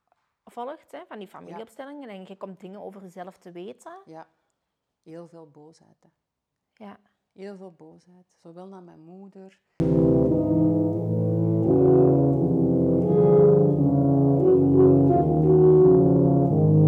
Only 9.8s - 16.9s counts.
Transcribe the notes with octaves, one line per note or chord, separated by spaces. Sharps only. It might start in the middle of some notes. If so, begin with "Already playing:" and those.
Already playing: D2 C3 E3
G#2 E3 D#4
A2 E3
E2 C#3 E3 F#4
F2 C3 E3
G2 D3 F3 G#4
E2 C#3 E3
F#2 C#3 E3 F#4
F#4
D#2 D#3 F4
F#4
E2 C#3 F3
G#2 D#3